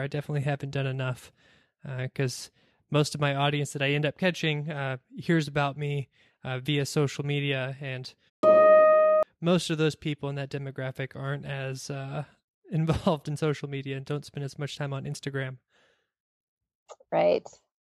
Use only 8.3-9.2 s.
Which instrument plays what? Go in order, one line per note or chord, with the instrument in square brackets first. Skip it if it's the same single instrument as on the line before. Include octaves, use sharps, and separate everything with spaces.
[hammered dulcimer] D#5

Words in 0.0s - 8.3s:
I definitely haven't done enough because uh, most of my audience that I end up catching uh, hears about me uh, via social media, and